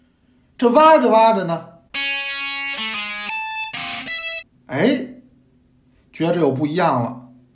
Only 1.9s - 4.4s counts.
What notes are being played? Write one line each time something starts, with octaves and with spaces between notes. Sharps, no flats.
C#4
A3
G#3
A5
A#3 C4
E5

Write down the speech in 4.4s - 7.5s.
哎，觉着又不一样了，